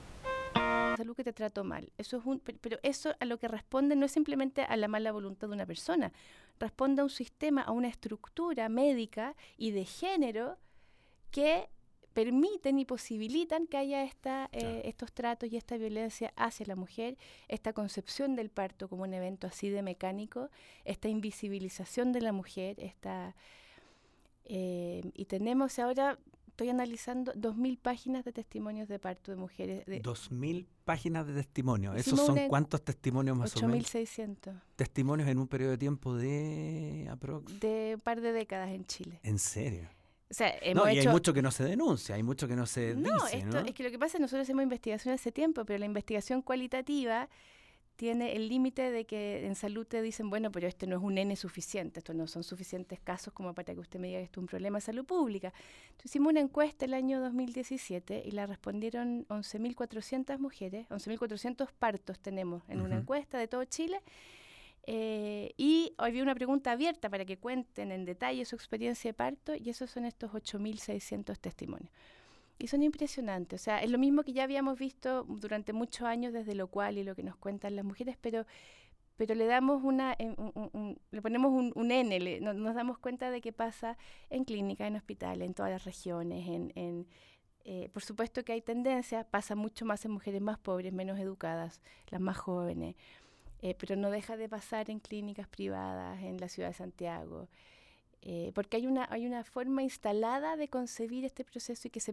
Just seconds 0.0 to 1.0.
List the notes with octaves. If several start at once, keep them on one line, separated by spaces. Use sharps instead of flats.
C5
A#3 F4 A#4 D#5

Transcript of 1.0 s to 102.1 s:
salud que te trató mal. Eso es un, pero eso a lo que responde no es simplemente a la mala voluntad de una persona, responde a un sistema, a una estructura médica y de género que permiten y posibilitan que haya esta, eh, estos tratos y esta violencia hacia la mujer, esta concepción del parto como un evento así de mecánico, esta invisibilización de la mujer, esta... Eh, y tenemos ahora estoy analizando 2.000 páginas de testimonios de parto de mujeres. De 2.000 páginas de testimonios. ¿Esos son cuántos testimonios más o menos? 8.600. Testimonios en un periodo de tiempo de aprox. De un par de décadas en Chile. ¿En serio? O sea, hemos no, y hay mucho que no se denuncia, hay mucho que no se no, dice, esto, Es que lo que pasa es que nosotros hacemos investigación hace tiempo, pero la investigación cualitativa tiene el límite de que en salud te dicen, bueno, pero este no es un N suficiente, estos no son suficientes casos como para que usted me diga que esto es un problema de salud pública. Entonces hicimos una encuesta el año 2017 y la respondieron 11.400 mujeres, 11.400 partos tenemos en una encuesta de todo Chile. Eh, y había una pregunta abierta para que cuenten en detalle su experiencia de parto y esos son estos 8.600 testimonios y son impresionantes. O sea, es lo mismo que ya habíamos visto durante muchos años desde lo cual y lo que nos cuentan las mujeres, pero pero le damos una, eh, le ponemos un, un N, nos damos cuenta de qué pasa en clínicas, en hospitales, en todas las regiones, en, en eh, por supuesto que hay tendencia, pasa mucho más en mujeres más pobres, menos educadas, las más jóvenes, eh, pero no deja de pasar en clínicas privadas, en la ciudad de Santiago. Eh, porque hay una, hay una forma instalada de concebir este proceso y que se